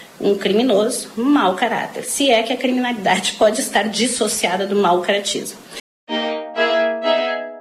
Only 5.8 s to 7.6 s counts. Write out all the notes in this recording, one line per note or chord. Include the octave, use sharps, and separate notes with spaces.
A#3 D#4 G4 D#5
A#3 E4 G#4 E5
B3 D#4 G#4 E5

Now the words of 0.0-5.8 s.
um criminoso mau caráter, se é que a criminalidade pode estar dissociada do mau caratismo.